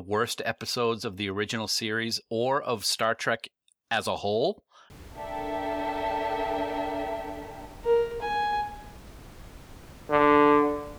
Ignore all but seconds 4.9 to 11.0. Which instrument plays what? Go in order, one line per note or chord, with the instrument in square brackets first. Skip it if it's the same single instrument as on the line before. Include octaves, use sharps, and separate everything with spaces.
[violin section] D4 A4 A#4 E5 G5
[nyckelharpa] A#4
G#5
[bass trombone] D3